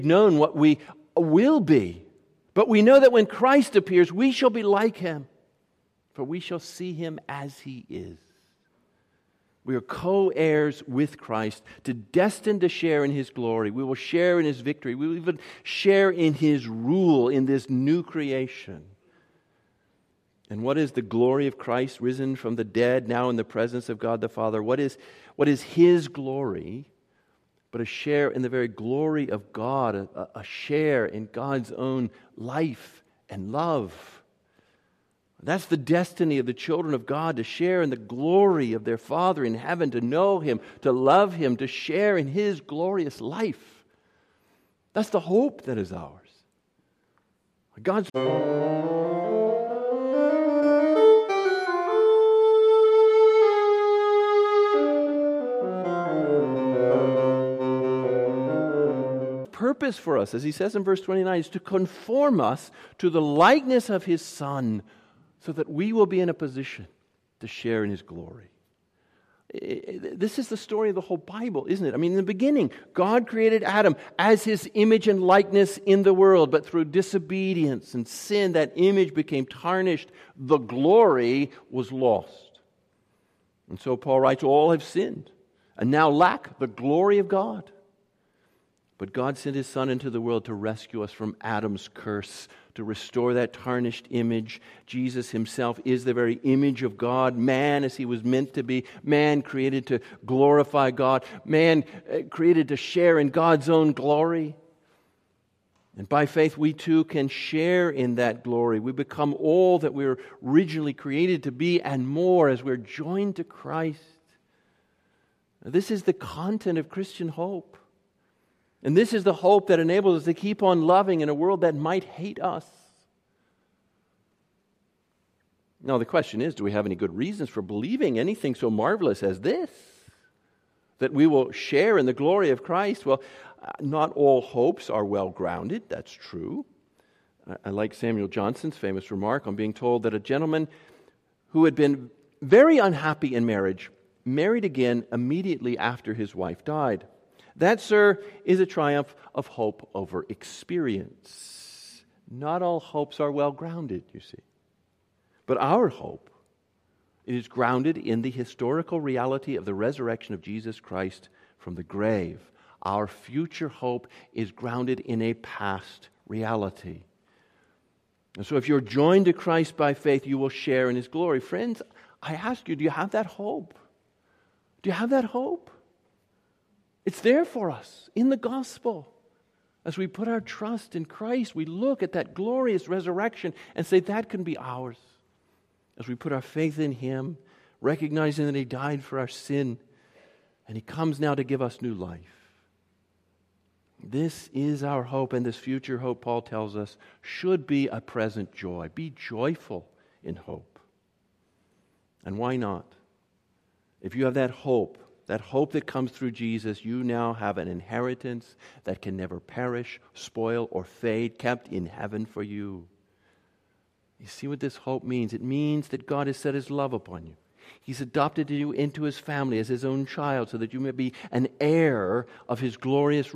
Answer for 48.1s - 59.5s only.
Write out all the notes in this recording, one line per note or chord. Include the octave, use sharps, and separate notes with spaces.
C3
D#3
D3
D#3
E3
F3
A3
A#3
B3
C4
D4
D#4
D4
D4
D#4
A4
G4
F#4
F4
A4
G#4
D4
D4
B3
F#3
F3
D#3
D3
C3
C3
B2
C#3
C3
C3
C3
C3
B2
C3
D#3
D3
C3
C3
C3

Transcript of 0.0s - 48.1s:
known what we will be. But we know that when Christ appears, we shall be like him, for we shall see him as he is. We are co heirs with Christ, to destined to share in his glory. We will share in his victory. We will even share in his rule in this new creation. And what is the glory of Christ risen from the dead, now in the presence of God the Father? What is, what is his glory? But a share in the very glory of God, a, a share in God's own life and love. That's the destiny of the children of God to share in the glory of their Father in heaven, to know Him, to love Him, to share in His glorious life. That's the hope that is ours. God's